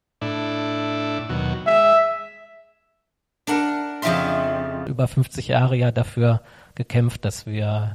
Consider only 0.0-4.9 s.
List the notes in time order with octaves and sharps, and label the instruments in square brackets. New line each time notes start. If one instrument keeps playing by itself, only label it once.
[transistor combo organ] A2 D4 E4
D#2 B2 F#3
[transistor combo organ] G#3 [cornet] E5
[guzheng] D4 A#4 F#5
F2 C#3 F3 G4 E5 C6